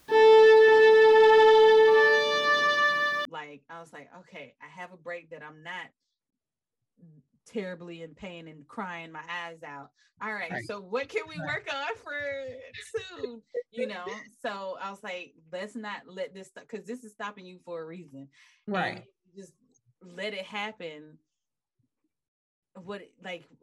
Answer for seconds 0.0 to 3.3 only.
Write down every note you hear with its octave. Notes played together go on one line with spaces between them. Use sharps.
A4
A4
D5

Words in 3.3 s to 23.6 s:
Like, I was like, okay, I have a break that I'm not terribly in pain and crying my eyes out. All right, right. so what can we work on for soon? You know, so I was like, let's not let this because this is stopping you for a reason. Right. Just let it happen. What like